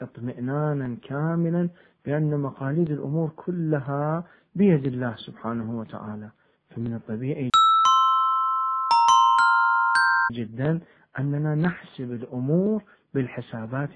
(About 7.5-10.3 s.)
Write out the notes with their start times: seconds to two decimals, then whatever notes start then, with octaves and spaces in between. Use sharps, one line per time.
7.54 E6
7.85 C6
8.91 A#5
9.08 C6
9.39 F6
9.95 G6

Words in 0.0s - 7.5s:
اطمئنانا كاملا بأن مقاليد الأمور كلها بيد الله سبحانه وتعالى. فمن الطبيعي